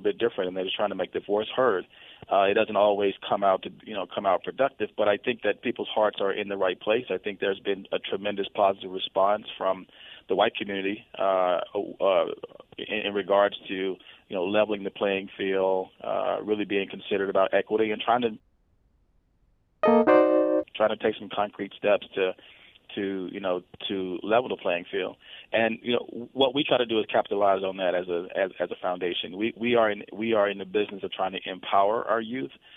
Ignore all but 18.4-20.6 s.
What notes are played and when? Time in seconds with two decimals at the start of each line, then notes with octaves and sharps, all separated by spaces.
19.83 A#3 A4 D#5
20.07 D#4 F#4 C5 D5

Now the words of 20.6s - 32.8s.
trying to take some concrete steps to to you know to level the playing field. And you know what we try to do is capitalize on that as a as, as a foundation. We we are in we are in the business of trying to empower our youth